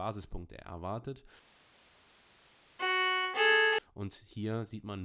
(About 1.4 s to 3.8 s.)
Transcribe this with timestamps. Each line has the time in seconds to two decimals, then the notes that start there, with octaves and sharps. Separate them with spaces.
2.80 F#4
3.35 G#4 A4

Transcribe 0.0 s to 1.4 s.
Basispunkte erwartet.